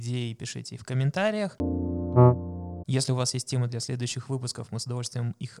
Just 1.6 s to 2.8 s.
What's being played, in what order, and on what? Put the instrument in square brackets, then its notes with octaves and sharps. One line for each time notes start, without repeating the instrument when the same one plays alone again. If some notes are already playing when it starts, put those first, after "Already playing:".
Already playing: [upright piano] F2 F3 A#3 D4 F4
[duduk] B2